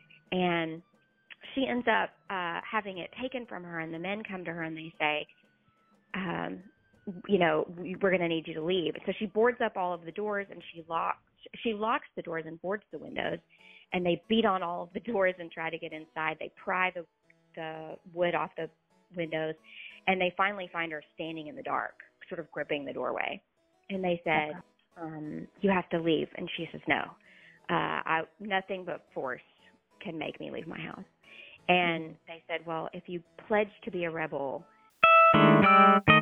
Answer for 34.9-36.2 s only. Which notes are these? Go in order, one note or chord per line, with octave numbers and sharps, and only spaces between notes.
E5
D#3 G#3 A3 D4 E4
G3 G#3 D5 G5 E6
D#3 A3 D#5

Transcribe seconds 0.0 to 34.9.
and she ends up uh having it taken from her and the men come to her and they say um you know we- we're going to need you to leave so she boards up all of the doors and she locks she locks the doors and boards the windows and they beat on all of the doors and try to get inside they pry the the wood off the windows and they finally find her standing in the dark, sort of gripping the doorway. And they said, um, "You have to leave." And she says, "No, uh, I nothing but force can make me leave my house." And they said, "Well, if you pledge to be a rebel,